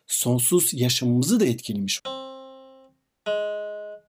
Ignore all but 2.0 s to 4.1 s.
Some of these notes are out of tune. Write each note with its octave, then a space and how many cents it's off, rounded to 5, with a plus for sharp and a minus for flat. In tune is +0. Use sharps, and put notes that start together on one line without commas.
C4 +20
G#3 +10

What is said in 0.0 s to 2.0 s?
sonsuz yaşamımızı da etkilemiş